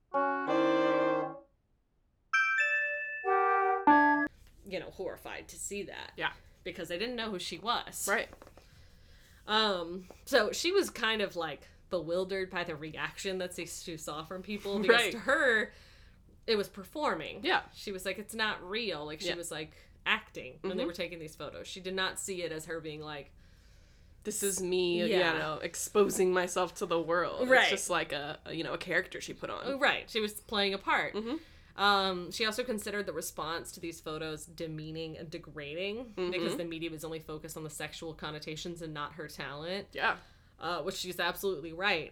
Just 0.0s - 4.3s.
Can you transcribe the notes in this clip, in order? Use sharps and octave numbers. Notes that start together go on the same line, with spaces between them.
C#4 F#4
D#3 E4 C5 D5
E6 G6 D7
D5 A6 E7
G4 A#4 F#5
D4 D5 E5 A5 G#6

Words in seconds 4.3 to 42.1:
you know horrified to see that Yeah. because they didn't know who she was Right. um so she was kind of like bewildered by the reaction that she she saw from people because Right. to her it was performing Yeah. she was like it's not real like she Yeah. was like acting when they were taking these photos she did not see it as her being like This is me, Yeah. you know, exposing myself to the world. Right. It's just like a, you know, a character she put on. Right. She was playing a part. Um, she also considered the response to these photos demeaning and degrading because the media was only focused on the sexual connotations and not her talent, Yeah. uh, which she's absolutely right.